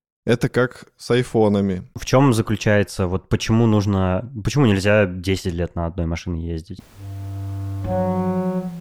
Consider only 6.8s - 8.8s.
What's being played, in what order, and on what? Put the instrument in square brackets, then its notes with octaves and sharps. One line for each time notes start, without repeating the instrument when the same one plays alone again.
[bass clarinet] G2
[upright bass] F3 [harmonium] F#3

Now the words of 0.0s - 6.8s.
Это как с айфонами. В чем заключается, вот почему нужно, почему нельзя 10 лет на одной машине ездить?